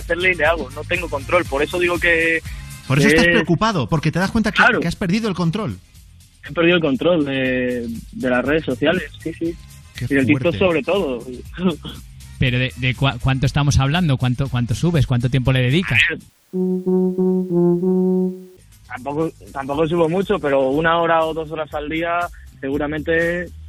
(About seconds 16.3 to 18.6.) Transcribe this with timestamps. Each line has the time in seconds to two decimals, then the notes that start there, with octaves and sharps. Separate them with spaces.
16.54 F#3
16.86 F#3
17.18 F#3
17.50 F3
17.82 F#3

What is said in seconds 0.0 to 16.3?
hacerle y le hago. No tengo control, por eso digo que... Por eso que estás es- preocupado, porque te das cuenta que, que has perdido el control. He perdido el control de, de las redes sociales, sí, sí. Qué y del TikTok sobre todo. Pero de, cuánto estamos hablando, cuánto, cuánto subes, cuánto tiempo le dedicas.